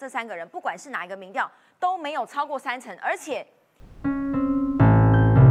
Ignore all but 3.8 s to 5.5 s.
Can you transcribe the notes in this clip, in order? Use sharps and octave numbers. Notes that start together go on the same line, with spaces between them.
C#4
C4
A1
G6
C2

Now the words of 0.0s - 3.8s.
这三个人不管是哪一个民调都没有超过三成，而且